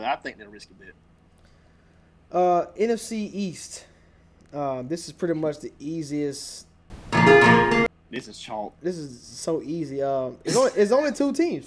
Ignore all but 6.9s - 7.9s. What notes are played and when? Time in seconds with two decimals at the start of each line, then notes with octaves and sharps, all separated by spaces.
7.12 A#2 F3 A#3
7.26 F4 G#4
7.41 A#2 F3 A#3
7.71 A#3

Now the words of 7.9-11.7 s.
This is chalk. This is so easy. Um, it's only, it's only two teams